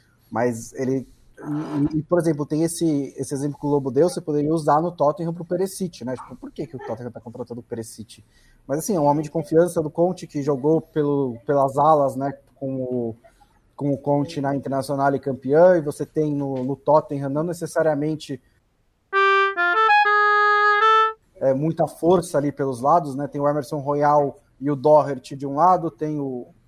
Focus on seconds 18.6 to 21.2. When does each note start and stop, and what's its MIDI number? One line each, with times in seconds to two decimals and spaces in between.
19.14 19.47 67
19.57 19.71 65
19.74 19.84 69
19.88 20.00 80
20.05 20.78 68
20.81 21.05 69